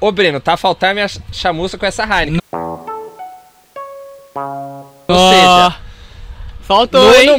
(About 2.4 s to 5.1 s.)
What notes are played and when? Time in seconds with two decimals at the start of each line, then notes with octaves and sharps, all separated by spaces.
2.53 E2
2.87 A4
3.19 F#5
3.76 C#5
4.36 C#3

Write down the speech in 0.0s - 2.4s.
Ô Breno, tá a faltar minha ch- chamuça com essa Heineken.